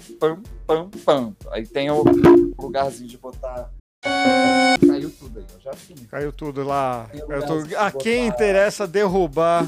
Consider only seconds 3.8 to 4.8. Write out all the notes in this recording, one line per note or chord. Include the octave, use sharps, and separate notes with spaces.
C#4 F#5
C4
C4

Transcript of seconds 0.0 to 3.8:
pam, pam, pam. Aí tem o lugarzinho de botar.